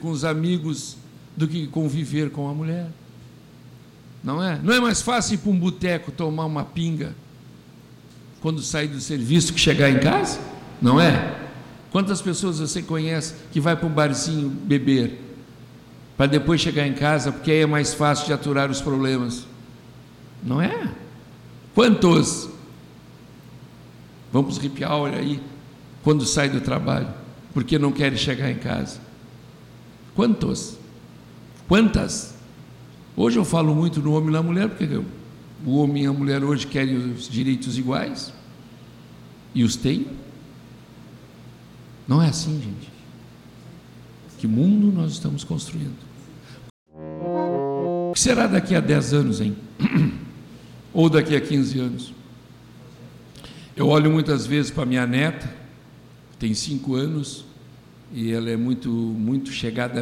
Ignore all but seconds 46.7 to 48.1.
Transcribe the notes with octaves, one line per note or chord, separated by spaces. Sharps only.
D#2
F3
D#4
C#3
F3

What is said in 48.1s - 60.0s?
que será daqui a 10 anos, hein? Ou daqui a 15 anos? Eu olho muitas vezes para minha neta, tem cinco anos, e ela é muito, muito chegada